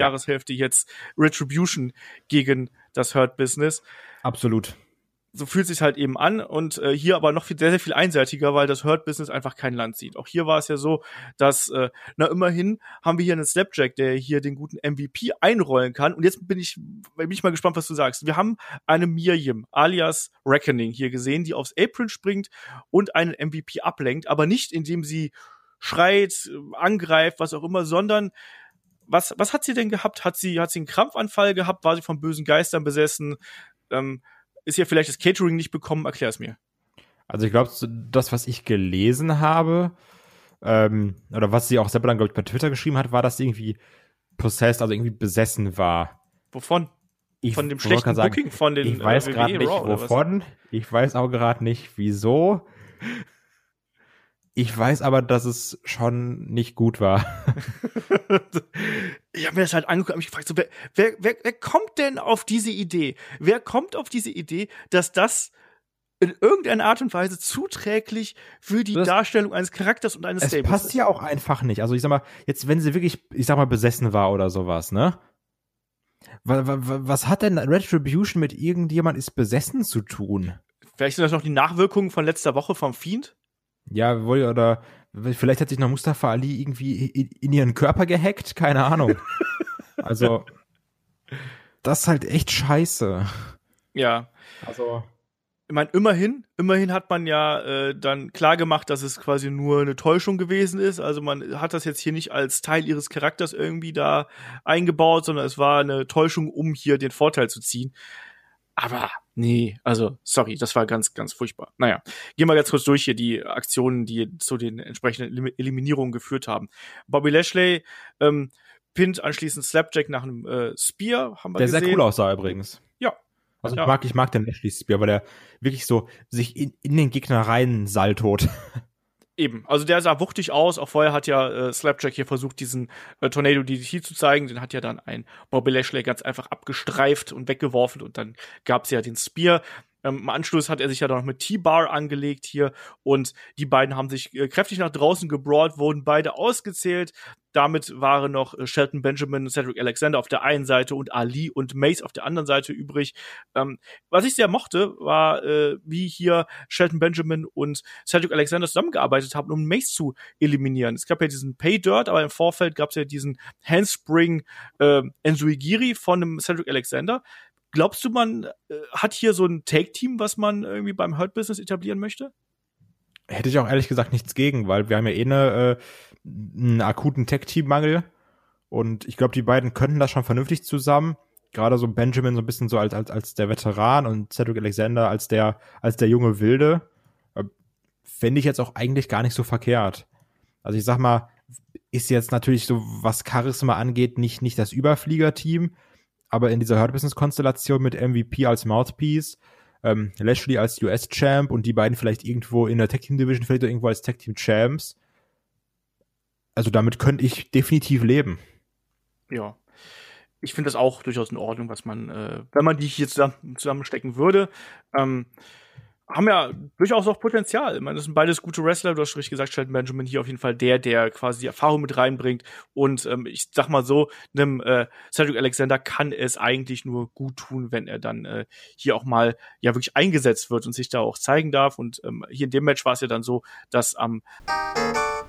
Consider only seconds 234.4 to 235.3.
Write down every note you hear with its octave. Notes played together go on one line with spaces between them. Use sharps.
D#4 G4
D#2 C#4 G#4 A4 A5 B5
A4 D5 F#5 C#6 D6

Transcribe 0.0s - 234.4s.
Jahreshälfte jetzt Retribution gegen das Hurt Business. Absolut so fühlt sich halt eben an und äh, hier aber noch viel, sehr, sehr viel einseitiger, weil das Hurt-Business einfach kein Land sieht. Auch hier war es ja so, dass, äh, na immerhin haben wir hier einen Slapjack, der hier den guten MVP einrollen kann. Und jetzt bin ich, bin ich mal gespannt, was du sagst. Wir haben eine Miriam alias Reckoning hier gesehen, die aufs Apron springt und einen MVP ablenkt, aber nicht indem sie schreit, angreift, was auch immer, sondern was, was hat sie denn gehabt? Hat sie, hat sie einen Krampfanfall gehabt? War sie von bösen Geistern besessen? Ähm, ist ja vielleicht das Catering nicht bekommen? Erklär es mir. Also ich glaube, das, was ich gelesen habe, ähm, oder was sie auch selber dann, glaube ich, bei Twitter geschrieben hat, war, dass sie irgendwie possessed, also irgendwie besessen war. Wovon? Ich von dem schlechten sagen, Booking von den Ich weiß äh, gerade nicht, Raw, wovon. Ich weiß auch gerade nicht, wieso. Ich weiß aber, dass es schon nicht gut war. ich habe mir das halt angeguckt und mich gefragt, so, wer, wer, wer, wer kommt denn auf diese Idee? Wer kommt auf diese Idee, dass das in irgendeiner Art und Weise zuträglich für die das, Darstellung eines Charakters und eines es Stables passt ist? ja auch einfach nicht. Also ich sag mal, jetzt wenn sie wirklich, ich sag mal, besessen war oder sowas, ne? Was, was hat denn Retribution mit irgendjemand ist besessen zu tun? Vielleicht sind das noch die Nachwirkungen von letzter Woche vom Fiend? Ja, wohl, oder vielleicht hat sich noch Mustafa Ali irgendwie in ihren Körper gehackt, keine Ahnung. also, das ist halt echt scheiße. Ja. Also. Ich meine, immerhin, immerhin hat man ja äh, dann klar gemacht, dass es quasi nur eine Täuschung gewesen ist. Also man hat das jetzt hier nicht als Teil ihres Charakters irgendwie da eingebaut, sondern es war eine Täuschung, um hier den Vorteil zu ziehen. Aber nee, also sorry, das war ganz, ganz furchtbar. Naja, gehen wir ganz kurz durch hier die Aktionen, die zu den entsprechenden Eliminierungen geführt haben. Bobby Lashley ähm, pinnt anschließend Slapjack nach einem äh, Spear, haben wir Der gesehen. sehr cool aussah übrigens. Ja. Also ja. ich mag, ich mag den Lashley Spear, weil der wirklich so sich in, in den Gegner rein saltot. Eben, also der sah wuchtig aus. Auch vorher hat ja äh, Slapjack hier versucht, diesen äh, Tornado DDT zu zeigen. Den hat ja dann ein Bobby Lashley ganz einfach abgestreift und weggeworfen und dann gab's ja den Spear. Ähm, Im Anschluss hat er sich ja dann noch mit T-Bar angelegt hier und die beiden haben sich äh, kräftig nach draußen gebrawlt, wurden beide ausgezählt. Damit waren noch äh, Shelton Benjamin und Cedric Alexander auf der einen Seite und Ali und Mace auf der anderen Seite übrig. Ähm, was ich sehr mochte, war, äh, wie hier Shelton Benjamin und Cedric Alexander zusammengearbeitet haben, um Mace zu eliminieren. Es gab ja diesen Pay Dirt, aber im Vorfeld gab es ja diesen Handspring äh, Ensuigiri von einem Cedric Alexander. Glaubst du, man äh, hat hier so ein Take-Team, was man irgendwie beim Hurt-Business etablieren möchte? Hätte ich auch ehrlich gesagt nichts gegen, weil wir haben ja eh eine, äh, einen akuten Tech-Team-Mangel. Und ich glaube, die beiden könnten das schon vernünftig zusammen. Gerade so Benjamin so ein bisschen so als, als, als der Veteran und Cedric Alexander als der, als der junge Wilde. Äh, Fände ich jetzt auch eigentlich gar nicht so verkehrt. Also ich sag mal, ist jetzt natürlich so, was Charisma angeht, nicht, nicht das Überflieger-Team, aber in dieser Hurt Business Konstellation mit MVP als Mouthpiece, ähm, Lashley als US Champ und die beiden vielleicht irgendwo in der Tag Team Division, vielleicht irgendwo als Tag Team Champs. Also damit könnte ich definitiv leben. Ja. Ich finde das auch durchaus in Ordnung, was man, äh, wenn man die hier zusammen, zusammenstecken würde. Ähm, haben ja durchaus auch Potenzial. Ich meine, das sind beides gute Wrestler. Du hast schon richtig gesagt, Shelton Benjamin hier auf jeden Fall der, der quasi die Erfahrung mit reinbringt. Und ähm, ich sag mal so, einem äh, Cedric Alexander kann es eigentlich nur gut tun, wenn er dann äh, hier auch mal ja wirklich eingesetzt wird und sich da auch zeigen darf. Und ähm, hier in dem Match war es ja dann so, dass am